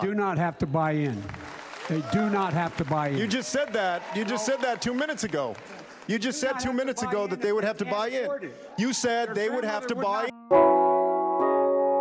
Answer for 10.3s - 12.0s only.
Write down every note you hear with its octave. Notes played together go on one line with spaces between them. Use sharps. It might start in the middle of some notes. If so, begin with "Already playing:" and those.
Already playing: A#3
F#3 C#4 E4 B4
F#3 C#4 G#4 D#5